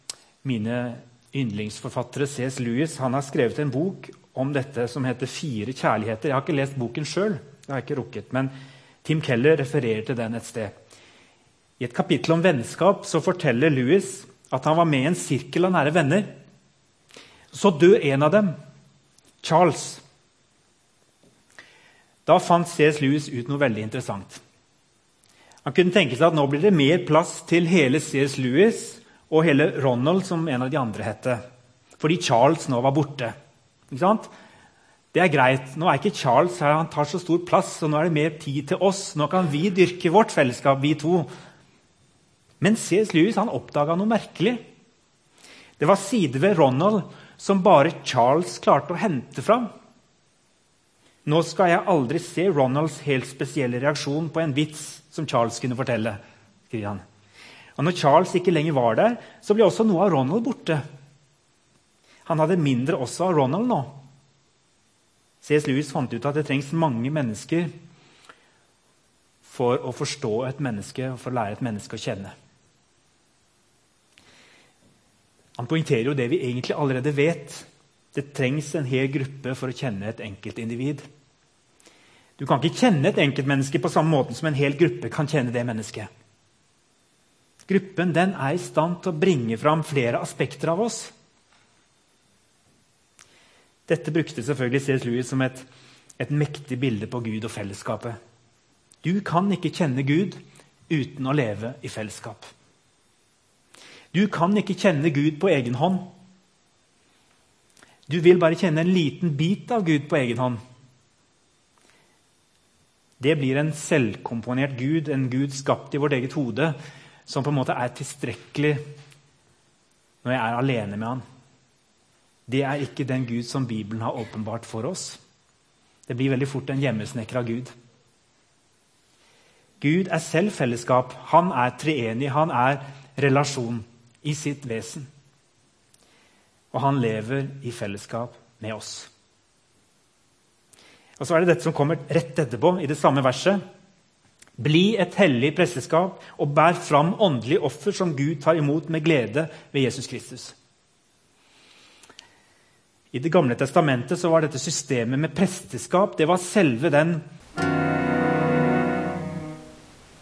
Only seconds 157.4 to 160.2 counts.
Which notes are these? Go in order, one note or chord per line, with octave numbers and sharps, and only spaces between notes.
F#2 D#3 F3 B3 C#4 F4 F#4